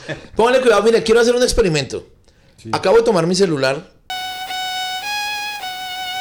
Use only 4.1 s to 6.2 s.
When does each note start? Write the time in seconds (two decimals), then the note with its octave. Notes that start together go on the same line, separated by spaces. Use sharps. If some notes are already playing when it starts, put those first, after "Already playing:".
Already playing: F#5
4.47 F#5
5.04 G#5
5.61 F#5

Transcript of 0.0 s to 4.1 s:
Póngale cuidado, mire, quiero hacer un experimento. Acabo de tomar mi celular